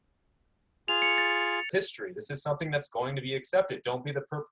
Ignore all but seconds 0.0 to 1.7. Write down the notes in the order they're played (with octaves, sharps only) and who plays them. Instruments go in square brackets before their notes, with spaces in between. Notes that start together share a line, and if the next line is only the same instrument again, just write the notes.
[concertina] F4 G#4 [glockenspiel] F7
[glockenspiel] C#7
A6